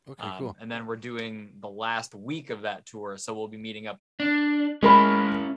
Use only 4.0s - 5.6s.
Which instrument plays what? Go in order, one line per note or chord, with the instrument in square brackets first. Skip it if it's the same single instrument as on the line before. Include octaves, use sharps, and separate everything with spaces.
[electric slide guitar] D4
[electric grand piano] G#3 A#4 B5 [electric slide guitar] C#4 E4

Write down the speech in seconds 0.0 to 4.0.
Okay. Um, cool. And then we're doing the last week of that tour, so we'll be meeting up.